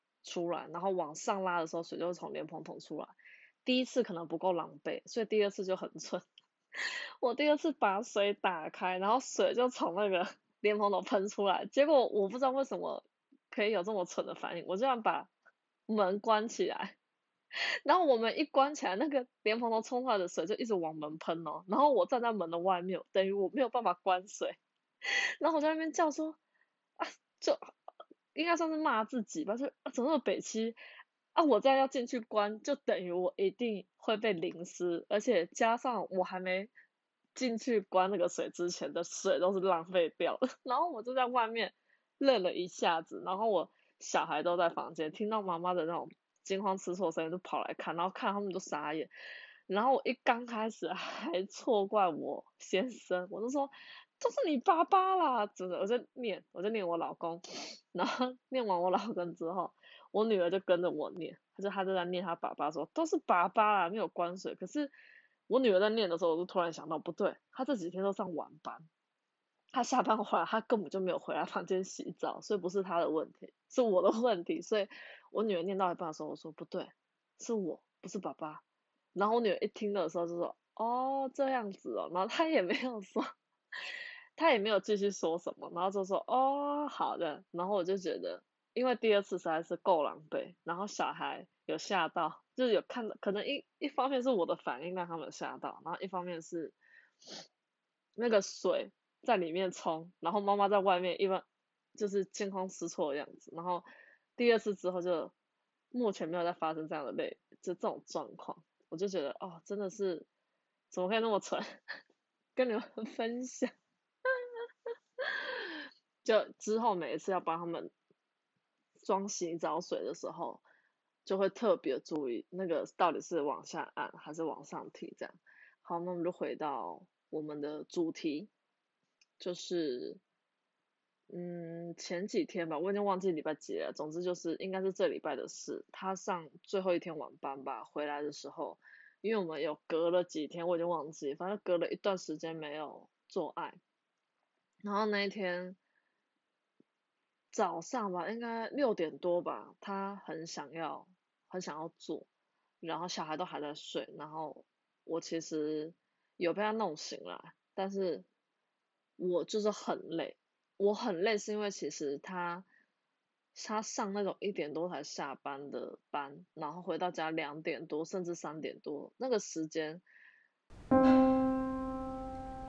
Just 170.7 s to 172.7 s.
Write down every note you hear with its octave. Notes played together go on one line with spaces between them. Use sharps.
C4